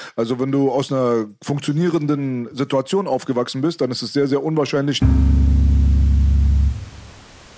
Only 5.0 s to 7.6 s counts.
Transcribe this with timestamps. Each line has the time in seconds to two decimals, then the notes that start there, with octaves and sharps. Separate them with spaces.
5.02 C#2 G2 A#2 C4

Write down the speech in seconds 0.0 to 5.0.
also wenn du aus einer funktionierenden Situation aufgewachsen bist, dann ist es sehr, sehr unwahrscheinlich,